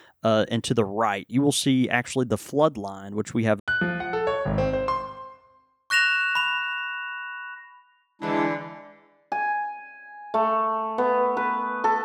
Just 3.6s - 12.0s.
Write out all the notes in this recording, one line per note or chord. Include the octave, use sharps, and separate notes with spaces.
F#6
F3
F#5
A4
C#5
G#1
C4
C5
C6
C#6 F#6 A#6 E7 F7
B5 F7
D3 E3 G#3 D4 E4
G#5
A3
B3
B4
A4